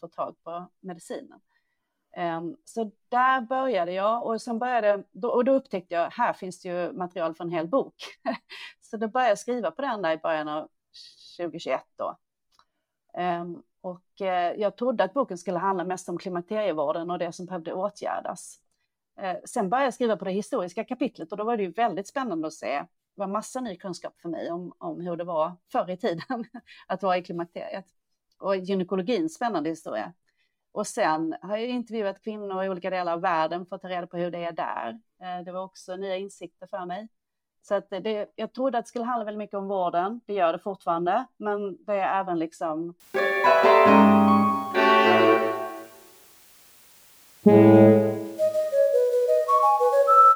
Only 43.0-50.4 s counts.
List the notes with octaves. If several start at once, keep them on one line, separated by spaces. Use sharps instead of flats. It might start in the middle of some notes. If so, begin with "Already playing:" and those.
G4 C#5 D5
B4 D#5 E5 F#5 G#5 B5
G4 A4 D5 E5 A#5 C6
G#2 C#4 D#5 G5 A#5
C#6
A3 C#4 F#4 G4
A2 F#4
A2 G#3
D#5
D#5
C#5
B4
B4
D#5
C#6
G#5
B4
C#5
E6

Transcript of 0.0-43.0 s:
får tag på medicinen. Um, så där började jag och sen började, då, och då upptäckte jag, här finns det ju material för en hel bok. så då började jag skriva på den där i början av 2021 då. Um, och uh, jag trodde att boken skulle handla mest om klimakterievården och det som behövde åtgärdas. Uh, sen började jag skriva på det historiska kapitlet och då var det ju väldigt spännande att se. Det var massa ny kunskap för mig om, om hur det var förr i tiden att vara i klimakteriet. Och gynekologins spännande historia. Och sen har jag intervjuat kvinnor i olika delar av världen för att ta reda på hur det är där. Eh, det var också nya insikter för mig. Så att det, jag trodde att det skulle handla väldigt mycket om vården, det gör det fortfarande, men det är även liksom,